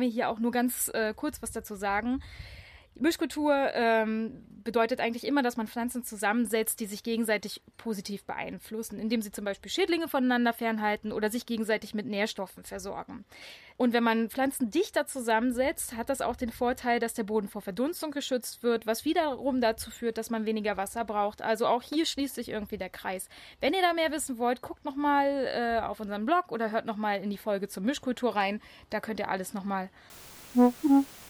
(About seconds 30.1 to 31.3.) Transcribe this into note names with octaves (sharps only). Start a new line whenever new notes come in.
B3
D#4
C#4